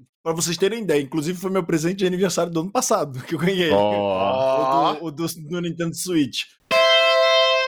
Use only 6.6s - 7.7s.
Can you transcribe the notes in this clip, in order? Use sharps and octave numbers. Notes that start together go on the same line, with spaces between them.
C5 E5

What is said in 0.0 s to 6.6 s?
para vocês terem ideia. Inclusive foi meu presente de aniversário do ano passado que eu ganhei. Oh. O, do, do, do Nintendo Switch.